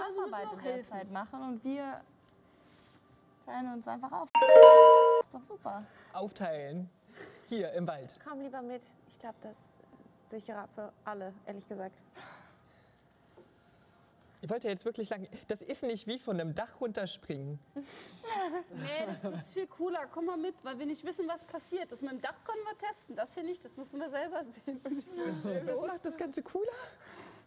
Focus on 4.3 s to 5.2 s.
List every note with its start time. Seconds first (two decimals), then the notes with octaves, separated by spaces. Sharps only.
4.35 A#5
4.42 C5
4.49 D#5
4.56 A#4
4.63 B5